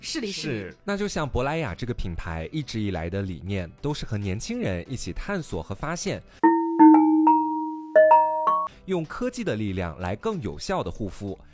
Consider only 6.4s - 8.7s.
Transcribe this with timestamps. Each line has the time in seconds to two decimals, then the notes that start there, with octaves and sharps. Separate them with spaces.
6.43 E4
6.79 D#4
6.94 G#5
7.27 A#5
7.96 D#5
8.11 A#5
8.47 C#6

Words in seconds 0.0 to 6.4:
是的，是的。那就像珀莱雅这个品牌一直以来的理念，都是和年轻人一起探索和发现，